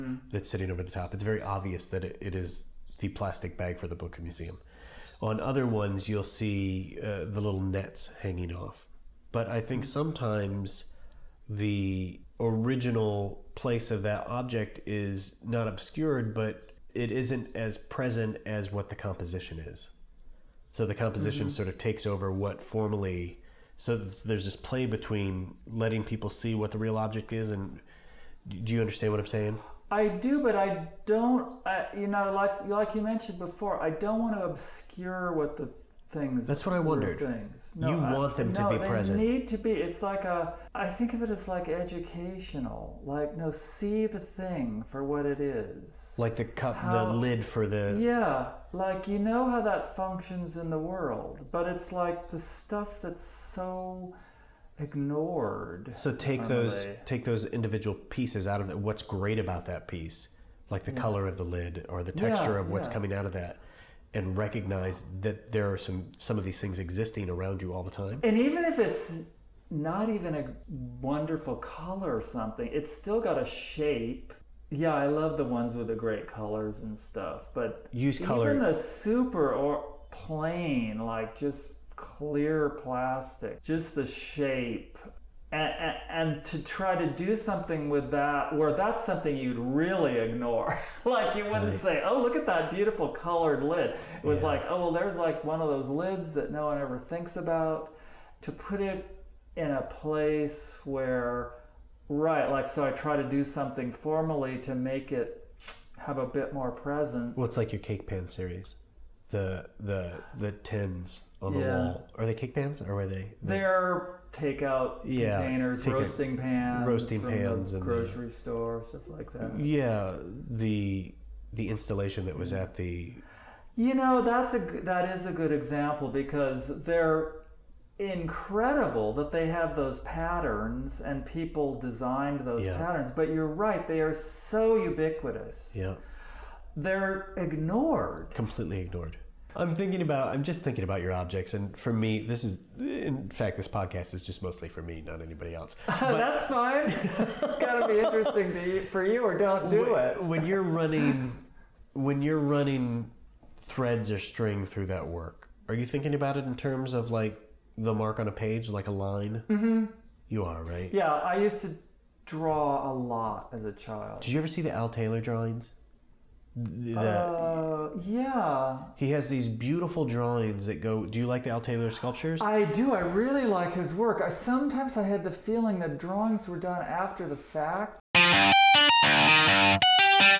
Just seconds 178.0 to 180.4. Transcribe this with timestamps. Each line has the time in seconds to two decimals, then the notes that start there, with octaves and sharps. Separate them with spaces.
178.15 F3
178.33 G2
178.52 G5
178.75 D4
178.89 A#5
179.03 D2
179.27 D#3
179.48 G2
179.83 F#5
179.99 G4
180.21 G3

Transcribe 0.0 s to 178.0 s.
that's sitting over the top, it's very obvious that it, it is the plastic bag for the Brooklyn Museum. On other ones, you'll see uh, the little nets hanging off. But I think sometimes the original place of that object is not obscured, but it isn't as present as what the composition is. So the composition sort of takes over what formally. So there's this play between letting people see what the real object is, and do you understand what I'm saying? I do, but I don't. I, you know, like like you mentioned before, I don't want to obscure what the things. That's what I wondered. Things. You want them to no, be they present. Need to be. It's like a. I think of it as like educational. Like no, see the thing for what it is. Like the cup, the lid for the. Yeah, like you know how that functions in the world, but it's like the stuff that's so ignored. So take those take those individual pieces out of it. What's great about that piece, like the color of the lid or the texture Yeah, of what's yeah. coming out of that, and recognize that there are some some of these things existing around you all the time. And even if it's not even a wonderful color or something. It's still got a shape. Yeah, I love the ones with the great colors and stuff, but Use color- Even the super or plain, like just clear plastic, just the shape. And, and, to try to do something with that, where that's something you'd really ignore. like you wouldn't Right. say, "Oh, look at that beautiful colored lid." It was Yeah. like, "Oh, well, there's like one of those lids that no one ever thinks about." To put it in a place where, right? Like, so I try to do something formally to make it have a bit more presence. Well, it's like your cake pan series. The the the tins on the wall. Are they cake pans or were they? They're takeout Yeah, containers, take roasting pans, roasting pans the and the- grocery store, stuff like that. Yeah, the the installation that was at the You know, that's a that is a good example because they're incredible that they have those patterns and people designed those Yeah. patterns. But you're right; they are so ubiquitous. yeah They're ignored. completely ignored. I'm thinking about I'm just thinking about your objects, and for me, this is in fact this podcast is just mostly for me, not anybody else. that's fine. Got to be interesting to for you, or don't do when, it. when you're running when you're running threads or string through that work are you thinking about it in terms of like the mark on a page like a line mm-hmm. you are right Yeah, I used to draw a lot as a child. did you ever see the al taylor drawings Uh, yeah, he has these beautiful drawings that go do you like the al taylor sculptures I do. I really like his work. I sometimes I had the feeling that drawings were done after the fact.